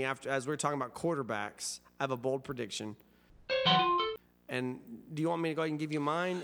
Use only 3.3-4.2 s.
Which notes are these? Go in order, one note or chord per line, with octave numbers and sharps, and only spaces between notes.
C5 C#5
E3 F#3 B4 C#5 F#5 C6
F4
A4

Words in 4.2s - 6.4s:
And do you want me to go ahead and give you mine,